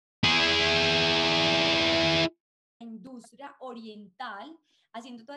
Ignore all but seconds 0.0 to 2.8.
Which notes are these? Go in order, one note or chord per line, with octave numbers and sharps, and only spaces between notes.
E4 G#4